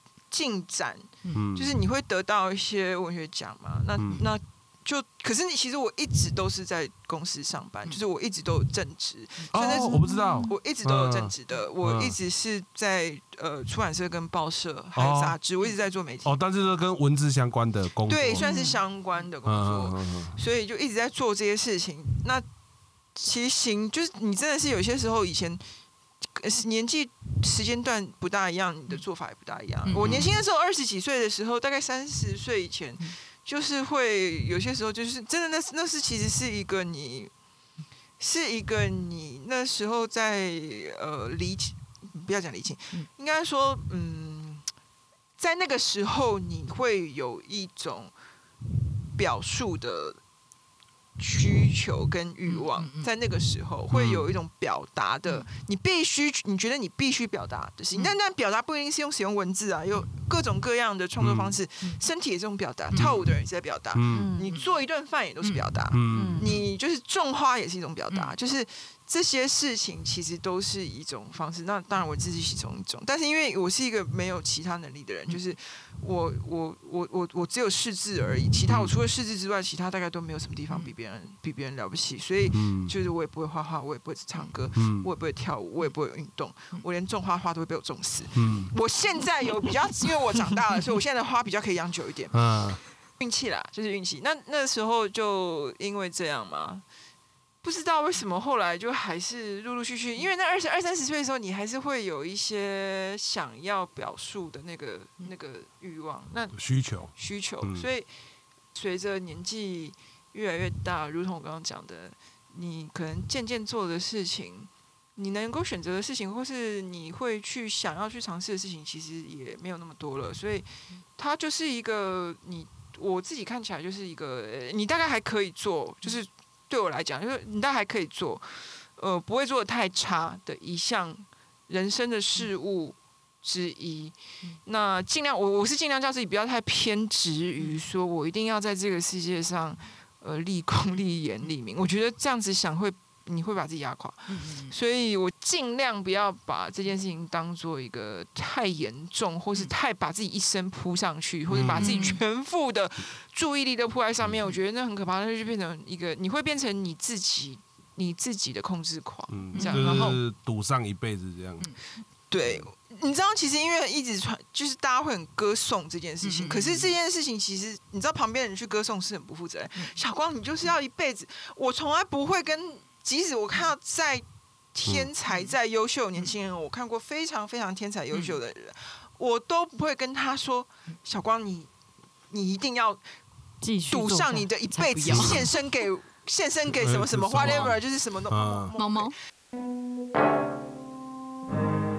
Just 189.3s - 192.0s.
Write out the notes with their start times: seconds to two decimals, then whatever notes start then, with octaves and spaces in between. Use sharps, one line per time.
189.53 B3
190.15 D2 C3 C4 C#4
191.49 G#2 D#3 G#3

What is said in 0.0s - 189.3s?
进展，嗯就是你会得到一些文学奖嘛？那那就可是你其实我一直都是在公司上班，就是我一直都有正职。哦，我不知道，我一直都有正职的。我一直是在呃出版社跟报社还有杂志，我一直在做媒体。哦，但是是跟文字相关的工作，对，算是相关的工作，所以就一直在做这些事情。那其实行，就是你真的是有些时候以前年纪时间段不大一样，你的做法也不大一样。我年轻的时候二十几岁的时候，大概三十岁以前。就是会有些时候，就是真的，那那是其实是一个你，是一个你那时候在呃理清，不要讲理清，应该说嗯，在那个时候你会有一种表述的。需求跟欲望，在那个时候会有一种表达的，你必须你觉得你必须表达的事情，但但表达不一定是用使用文字啊，有各种各样的创作方式，身体也是种表达，跳舞的人也是在表达，你做一顿饭也都是表达，你就是种花也是一种表达，就是。这些事情其实都是一种方式，那当然我自己其中一种，但是因为我是一个没有其他能力的人，就是我我我我我只有识字而已，其他我除了识字之外，其他大概都没有什么地方比别人比别人了不起，所以就是我也不会画画，我也不会唱歌，我也不会跳舞，我也不会运动，我连种花花都会被我种死。我现在有比较，因为我长大了，所以我现在的花比较可以养久一点。嗯运气啦，就是运气。那那时候就因为这样嘛。不知道为什么后来就还是陆陆续续，因为那二十二三十岁的时候，你还是会有一些想要表述的那个那个欲望，那需求需求。所以随着年纪越来越大，如同我刚刚讲的，你可能渐渐做的事情，你能够选择的事情，或是你会去想要去尝试的事情，其实也没有那么多了。所以它就是一个你我自己看起来就是一个你大概还可以做，就是。对我来讲，就是你倒还可以做，呃，不会做的太差的一项人生的事物之一。那尽量，我我是尽量叫自己不要太偏执于说，我一定要在这个世界上，呃，立功立言立名。我觉得这样子想会，你会把自己压垮。所以我尽量不要把这件事情当做一个太严重，或是太把自己一生扑上去，或者把自己全副的。注意力都扑在上面，我觉得那很可怕，那就变成一个，你会变成你自己，你自己的控制狂，这样，然后赌上一辈子这样。对，你知道，其实因为一直传，就是大家会很歌颂这件事情，可是这件事情其实，你知道，旁边人去歌颂是很不负责任。小光，你就是要一辈子，我从来不会跟，即使我看到再天才、再优秀的年轻人，我看过非常非常天才优秀的人，我都不会跟他说，小光，你你一定要继续。赌上你的一辈子，献身给 献身给什么什么 whatever，就是什么都猫猫。